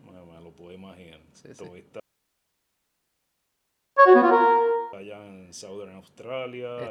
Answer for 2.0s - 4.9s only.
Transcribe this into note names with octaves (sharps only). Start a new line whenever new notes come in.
C#5
F#4
B3
F4
A#4